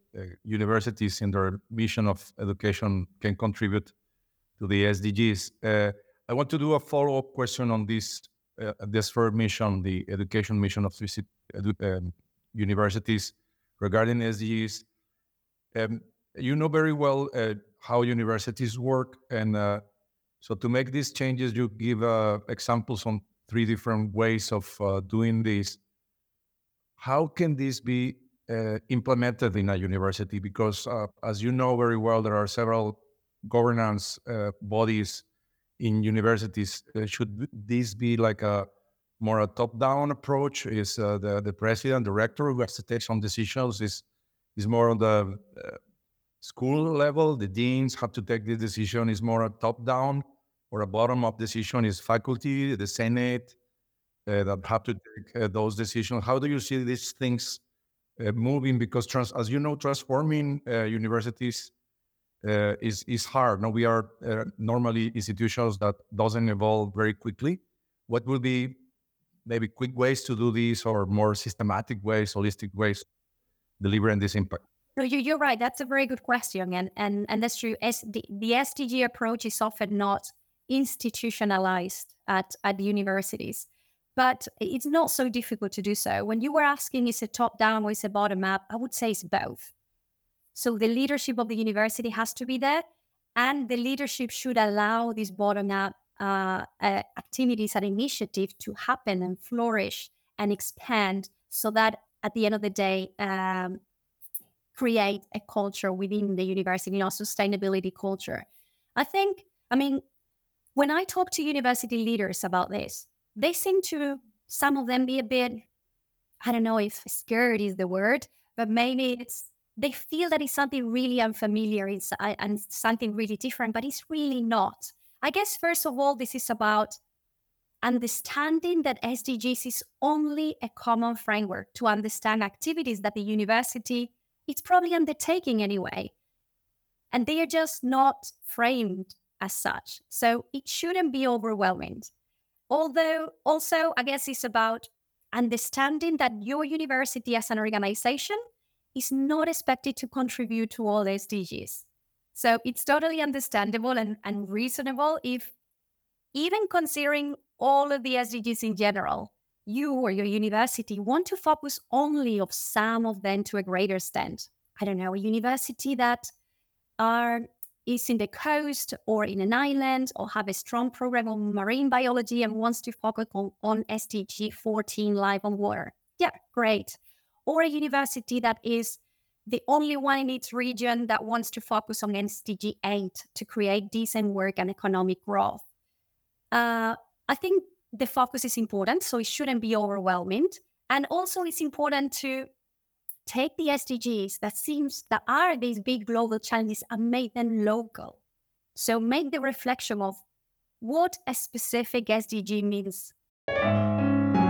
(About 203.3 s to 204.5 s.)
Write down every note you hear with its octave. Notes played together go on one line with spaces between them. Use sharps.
C#5
D5
G#2 E5
C#4
F#3 G#5